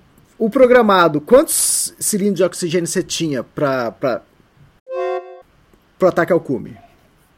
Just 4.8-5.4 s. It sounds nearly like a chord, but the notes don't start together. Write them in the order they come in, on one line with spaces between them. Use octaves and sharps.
C5 F#4 F5